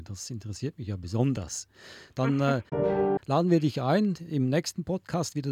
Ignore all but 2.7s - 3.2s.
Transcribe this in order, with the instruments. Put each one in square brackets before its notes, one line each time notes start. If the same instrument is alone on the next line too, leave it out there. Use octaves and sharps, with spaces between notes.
[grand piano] D3 G3 D4 [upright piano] A#4
[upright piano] G4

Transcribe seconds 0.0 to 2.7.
Das interessiert mich ja besonders. Dann äh,